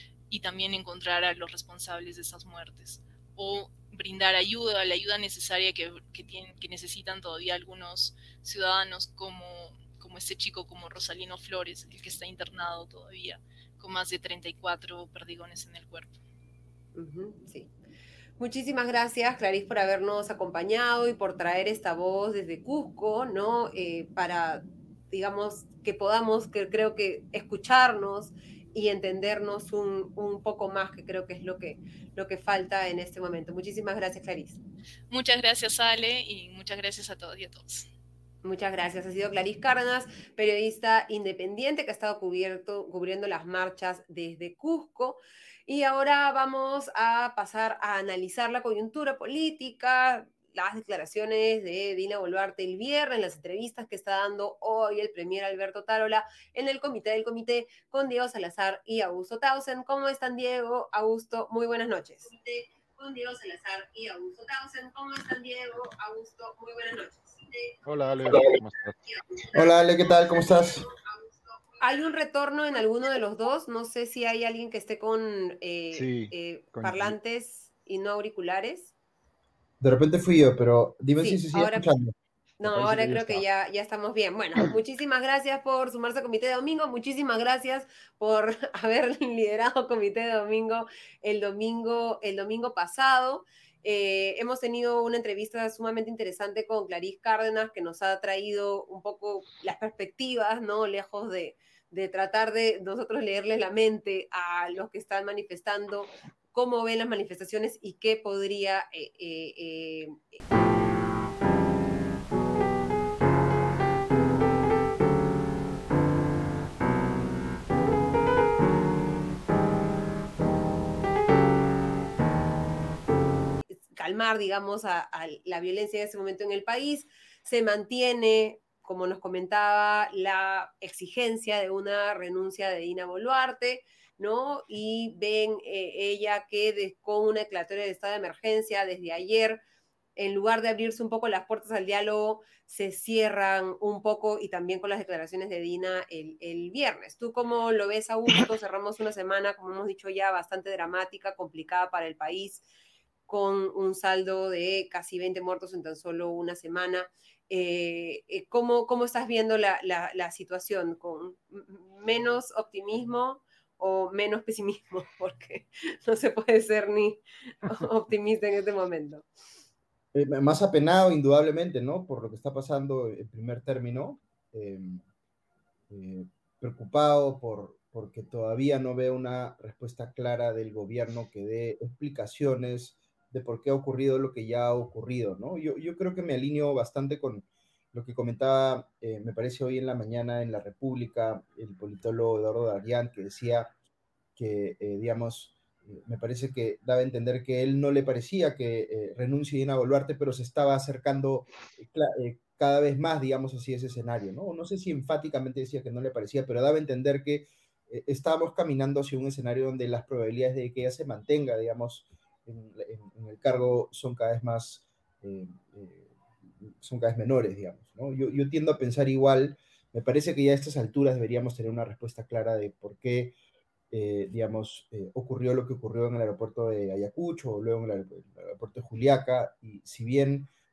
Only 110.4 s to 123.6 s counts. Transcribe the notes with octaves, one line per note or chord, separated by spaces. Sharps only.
B1 A2 F3 G4
F2 C#3 E3 G3
E2 B2 F#3 G#4
G#4
G4
G#4
F#1 F#2 C#3 F3 G#4
G#4
G4
F1 E2 C3 G#4
G4 A4
G#4
G4 A4
D2 C#3 F#3 G4 A4
G1 F2 D3
C2 B2 F#3
F1 E2 C#3 G4
A4
G#4
G#4 A#4
B4
G#4 A#4
D#2 D3 F#3
A1 G#2 D#3 G3
E1 D#2 D#3 G3
G4
G#4
C#2 C#3 F#3 G4 A4
E1 D#2 D#3
F#1 F2 C#3 G4 A4